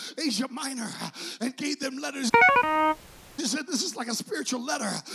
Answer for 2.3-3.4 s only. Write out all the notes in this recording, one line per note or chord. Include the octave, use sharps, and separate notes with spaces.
A#4
F#5
C#5
B4
D#4